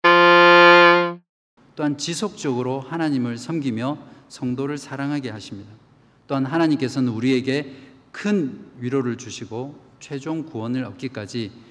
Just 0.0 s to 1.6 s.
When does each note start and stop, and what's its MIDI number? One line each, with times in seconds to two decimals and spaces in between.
0.05 1.12 53